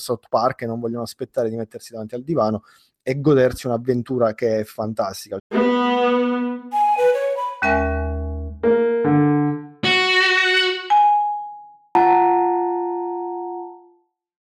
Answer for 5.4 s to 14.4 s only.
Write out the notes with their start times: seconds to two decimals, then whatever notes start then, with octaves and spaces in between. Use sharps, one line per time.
5.54 B3
6.73 G#5
6.98 B4
7.14 C#5
7.37 B5
7.62 D#2 G#3 C#4 A#4 E5 G#5
8.63 A#3
9.04 D3
9.84 F#4
10.90 G#5
11.95 F4 F#5 A5 A#5